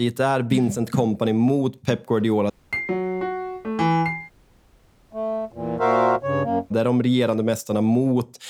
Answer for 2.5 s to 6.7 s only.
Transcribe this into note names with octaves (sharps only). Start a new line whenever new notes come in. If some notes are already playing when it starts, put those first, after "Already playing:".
C7
F#3
F#4
A3
E3
C7
A3
E2 A#2
A#2 F#4 A#4 C5 E5 F5
G2 C#3 C#5
F#2 A#3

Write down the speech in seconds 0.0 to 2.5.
Det är Vincent Company mot Pep Guardiola.